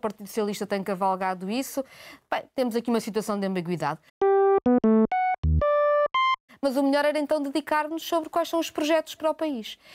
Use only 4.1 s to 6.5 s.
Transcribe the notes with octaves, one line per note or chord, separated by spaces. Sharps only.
G4
B3
A3
F#5
D#2
D5
C6